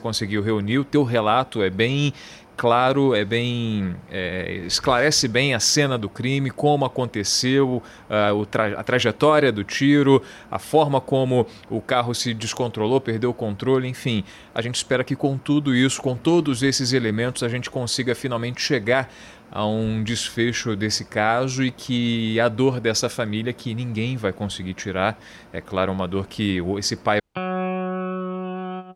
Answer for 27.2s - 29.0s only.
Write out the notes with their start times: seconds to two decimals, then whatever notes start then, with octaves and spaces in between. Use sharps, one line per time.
27.37 F#3